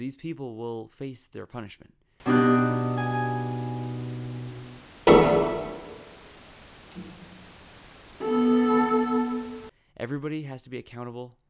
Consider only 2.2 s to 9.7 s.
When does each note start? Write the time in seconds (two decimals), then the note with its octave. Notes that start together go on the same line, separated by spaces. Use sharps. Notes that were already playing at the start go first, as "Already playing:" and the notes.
2.26 B2 D4 D#4 G4 F#6
2.97 G#5
5.07 A#1 E2 D3 A3 E5 C#6
8.22 B3 A4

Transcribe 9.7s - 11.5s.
Everybody has to be accountable